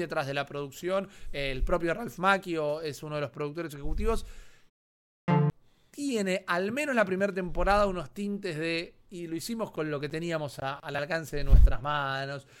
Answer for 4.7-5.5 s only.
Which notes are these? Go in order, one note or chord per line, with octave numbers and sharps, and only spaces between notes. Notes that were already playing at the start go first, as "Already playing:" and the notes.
D3 F3